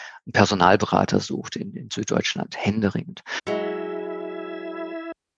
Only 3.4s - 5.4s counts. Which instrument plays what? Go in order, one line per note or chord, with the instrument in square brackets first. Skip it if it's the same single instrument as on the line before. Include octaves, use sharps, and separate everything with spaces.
[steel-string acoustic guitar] F#3 G#3 [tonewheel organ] E4 E5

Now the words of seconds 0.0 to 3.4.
einen Personalberater sucht in, in Süddeutschland, händeringend.